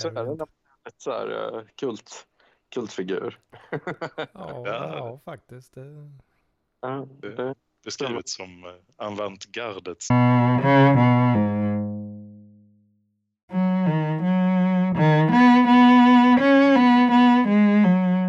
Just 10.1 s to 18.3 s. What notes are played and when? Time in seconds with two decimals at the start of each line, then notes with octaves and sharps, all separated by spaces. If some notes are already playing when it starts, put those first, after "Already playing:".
Already playing: B2
10.62 C#3
10.98 B2
11.34 G#2
13.51 F#3
13.87 D#3
14.23 F#3
14.95 D#3
15.32 B3
15.68 B3
16.40 C#4
16.76 B3
17.12 B3
17.49 G#3
17.84 F#3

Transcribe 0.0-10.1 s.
så är väl det ett så här eh, kult, kultfigur. Ja, Ja. ja, faktiskt. Det... Ja, det, Beskrivet som eh, avantgardets